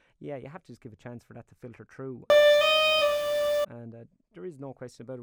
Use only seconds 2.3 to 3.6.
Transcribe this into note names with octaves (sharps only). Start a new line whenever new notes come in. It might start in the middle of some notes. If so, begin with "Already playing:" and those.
Already playing: D5
D#5
D5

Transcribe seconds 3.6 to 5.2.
And uh, there is no question about it.